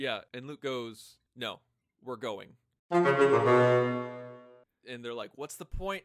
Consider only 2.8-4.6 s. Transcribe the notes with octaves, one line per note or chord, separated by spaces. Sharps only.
F3
C#3
C#3
A#2
B2